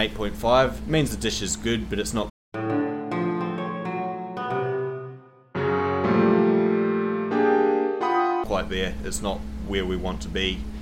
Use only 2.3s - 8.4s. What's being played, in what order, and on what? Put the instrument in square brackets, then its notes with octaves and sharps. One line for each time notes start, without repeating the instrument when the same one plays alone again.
[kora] A2
D3
F3
C4
C#5
F#3
B3
C3
[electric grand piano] F#2 C#3 F#3 C#4 F#4
A#2 F3 G3 A3
A#3 D4 G4 G#4 G5
F4 F#5 G5 B5 D#6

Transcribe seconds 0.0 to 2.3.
eight point five means the dish is good, but it's not